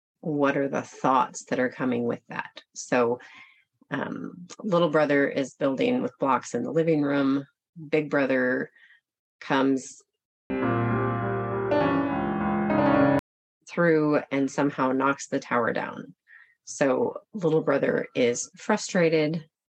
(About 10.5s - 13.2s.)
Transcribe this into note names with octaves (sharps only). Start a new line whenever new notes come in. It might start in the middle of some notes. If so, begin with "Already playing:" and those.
Already playing: C2 C4
A#2
C2
G3
G3
D4
E3 C#4
C#2
C#2
C#3 D#4
D4
C#4
C#3 D4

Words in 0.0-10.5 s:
what are the thoughts that are coming with that? So um, little brother is building with blocks in the living room. Big brother comes